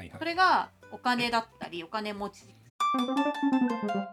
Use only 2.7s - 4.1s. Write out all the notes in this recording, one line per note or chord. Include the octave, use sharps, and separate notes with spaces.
D6
C4
B3 D6
C4
C#4 A5
D4
A5
C#4
C4 A5
B3
A#3 C5
G#3
F5
G3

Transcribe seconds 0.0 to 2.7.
はいはい。それがお金だったりお金持ち